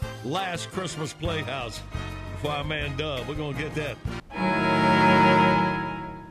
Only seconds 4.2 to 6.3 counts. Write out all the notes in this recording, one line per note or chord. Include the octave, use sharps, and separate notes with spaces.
A2 D#3 F#3 E4 A#4 G#5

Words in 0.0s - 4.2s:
Last Christmas Playhouse for our man Dub. We're going to get that